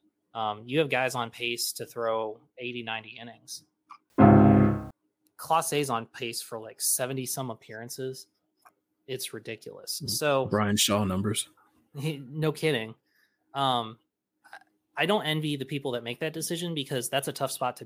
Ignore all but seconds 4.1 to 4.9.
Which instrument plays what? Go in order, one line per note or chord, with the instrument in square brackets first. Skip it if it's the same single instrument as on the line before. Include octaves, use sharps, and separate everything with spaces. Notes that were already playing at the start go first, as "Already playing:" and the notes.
[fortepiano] G#1 C#2 G#2 C3 F4